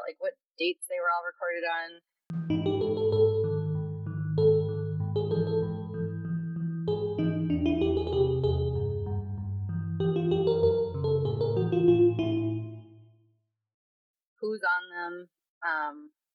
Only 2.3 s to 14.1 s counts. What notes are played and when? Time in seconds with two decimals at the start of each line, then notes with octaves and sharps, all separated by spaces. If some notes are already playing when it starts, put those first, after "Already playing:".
Already playing: E3
2.50 G#2 D#4
2.66 G4
2.81 G#2 A4
2.97 A4
3.12 G#2 A4
3.44 D#3
3.75 G#2
4.06 D#3
4.38 G#2 A4
4.69 D#3
5.00 G#2
5.16 G#4
5.31 E3 A4
5.47 A4
5.62 G#2
5.94 E3
6.25 E3
6.56 E3
6.88 G#2 G#4
7.18 E3 D#4
7.50 E2 D4
7.66 E4
7.81 E2 G4
7.97 G#4
8.07 G#4
8.13 C3 G4
8.44 E2 G#4
8.75 G2
9.06 G2
9.38 G2
9.69 E3
10.00 E3 G4
10.16 F4
10.31 F#2 G4
10.47 A#4
10.63 F#2 A#4
10.94 C#3
11.04 A4
11.25 A2 G#4
11.41 A#4
11.56 E3 F#4
11.72 F4
11.88 A2 F4
12.19 A2 E4